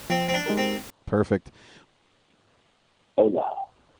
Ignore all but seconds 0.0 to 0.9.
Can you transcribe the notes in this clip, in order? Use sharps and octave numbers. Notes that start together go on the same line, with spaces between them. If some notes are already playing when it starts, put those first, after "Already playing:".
F3 C4
C4
D4
G#3 D#4 G4 A#4
C4